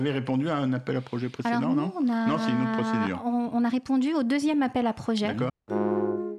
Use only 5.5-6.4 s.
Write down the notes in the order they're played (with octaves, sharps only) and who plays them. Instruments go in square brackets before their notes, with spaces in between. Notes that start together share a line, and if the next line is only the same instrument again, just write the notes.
[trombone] G#2 [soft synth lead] G#3 [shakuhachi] F4 [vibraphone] F#4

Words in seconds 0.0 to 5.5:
avez répondu à un appel à projet précédent, alors, non? on a... Non, c'est une autre procédure. On, on a répondu répondu au deuxième appel à projet.